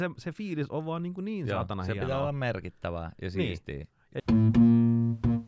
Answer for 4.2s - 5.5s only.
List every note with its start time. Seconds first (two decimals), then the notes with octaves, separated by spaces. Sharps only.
4.28 A2
4.54 A#2
5.24 A#2